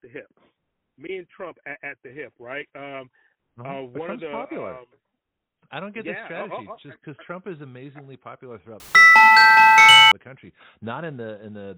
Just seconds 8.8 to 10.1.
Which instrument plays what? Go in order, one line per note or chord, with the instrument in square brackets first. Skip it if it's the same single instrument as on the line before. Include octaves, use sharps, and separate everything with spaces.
[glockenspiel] E6 B6
A5
G6
A5
E6 C#7
F#7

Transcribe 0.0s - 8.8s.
the hip. Me and Trump at, at the hip, right? Um, uh-huh. uh, one of the popular. Um, I don't get yeah. the strategy. Oh, oh, oh. Just because Trump is amazingly popular throughout